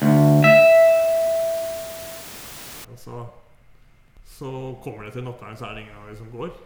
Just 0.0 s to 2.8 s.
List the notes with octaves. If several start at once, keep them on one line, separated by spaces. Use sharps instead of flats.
D2
E5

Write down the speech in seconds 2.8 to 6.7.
Og så, så kommer det til nattverden, så er det ingen av dem som går.